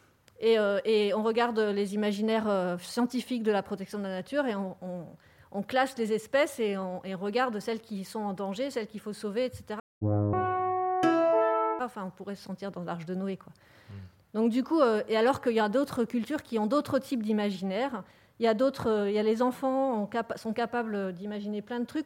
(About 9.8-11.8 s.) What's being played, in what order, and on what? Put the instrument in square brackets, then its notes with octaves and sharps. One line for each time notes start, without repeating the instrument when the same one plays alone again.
[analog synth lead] G#2
F#4
[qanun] E4
[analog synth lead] A4